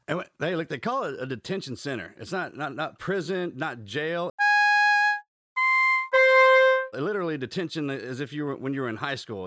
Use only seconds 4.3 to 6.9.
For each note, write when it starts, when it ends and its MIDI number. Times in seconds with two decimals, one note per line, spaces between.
4.40 5.14 80
5.57 6.02 84
6.14 6.84 72
6.14 6.67 84